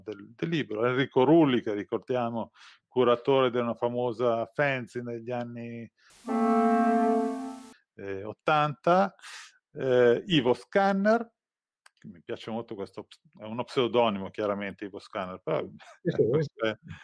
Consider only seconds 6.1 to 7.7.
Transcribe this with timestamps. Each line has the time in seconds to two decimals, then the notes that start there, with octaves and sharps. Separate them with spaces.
6.27 A3 A#3 C4